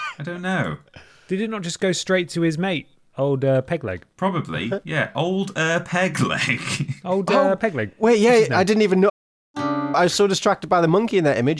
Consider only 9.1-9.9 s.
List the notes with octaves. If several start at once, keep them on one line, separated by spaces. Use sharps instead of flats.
C#3 D4 G4